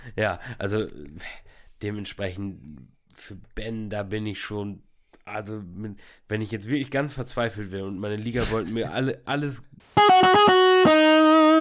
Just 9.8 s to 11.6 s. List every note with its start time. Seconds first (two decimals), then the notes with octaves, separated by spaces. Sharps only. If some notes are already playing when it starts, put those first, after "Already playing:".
9.97 G#4
10.09 F#4
10.23 F#4
10.35 G#4
10.49 F#4
10.86 D#4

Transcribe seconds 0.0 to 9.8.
ja, also dementsprechend für Ben, da bin ich schon, also wenn ich jetzt wirklich ganz verzweifelt wäre und meine Liga wollten mir alle, alles,